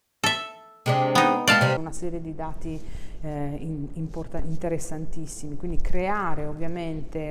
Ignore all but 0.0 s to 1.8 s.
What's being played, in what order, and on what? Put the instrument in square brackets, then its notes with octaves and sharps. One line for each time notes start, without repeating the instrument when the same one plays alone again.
[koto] A4 E5
[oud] C3 G#3 D4
[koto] B3 D#4
[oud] G#3 G4 [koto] D5 F5 A5
[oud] C3 G3